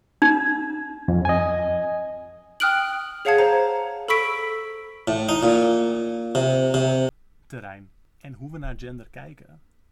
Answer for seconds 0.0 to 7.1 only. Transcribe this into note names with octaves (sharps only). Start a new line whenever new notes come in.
D#4
F2
D#5 G#5
G5 D#6 F6 F#6 D7 F#7
G#4 C#5 F5 F#5 A5 G#6
C5 A#5
A4 B5 C#6 E6 B6 D7
A2
D#4
A#2
C3
C3